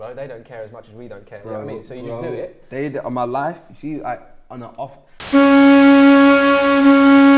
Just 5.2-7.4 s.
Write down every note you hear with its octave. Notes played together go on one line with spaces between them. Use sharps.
C#4
C#4